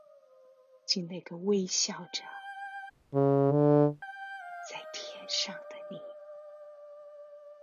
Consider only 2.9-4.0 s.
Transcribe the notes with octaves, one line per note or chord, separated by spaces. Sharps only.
C#3
D3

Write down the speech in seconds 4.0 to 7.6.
在天上的你。